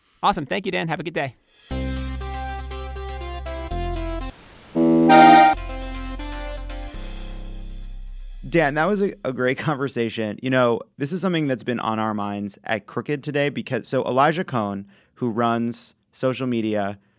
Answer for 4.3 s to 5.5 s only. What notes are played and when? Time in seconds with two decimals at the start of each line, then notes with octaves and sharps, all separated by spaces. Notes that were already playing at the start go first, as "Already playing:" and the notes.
4.75 E2
5.09 D#4 F5 G5 A#6